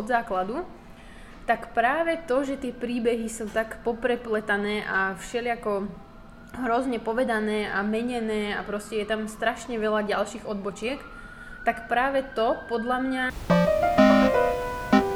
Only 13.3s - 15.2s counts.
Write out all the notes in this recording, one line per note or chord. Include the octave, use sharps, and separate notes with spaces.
F3 D5
D#5
F5
G#3 C4 D#5
D5
C5
B4
G#3 C4 G4